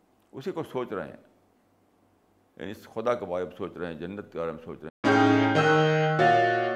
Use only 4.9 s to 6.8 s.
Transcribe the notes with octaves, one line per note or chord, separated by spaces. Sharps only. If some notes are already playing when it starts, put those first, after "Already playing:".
A2 C#4 D#4 G#4 G5 G6
D#3 D#5 G5 E6 F#6
A#2 F#4 C#5 D#5 F5 A6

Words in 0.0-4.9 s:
اسی کو سوچ رہے ہیں یعنی اس خدا کے بارے میں سوچ رہے ہیں جنت کے بارے میں سوچ رہے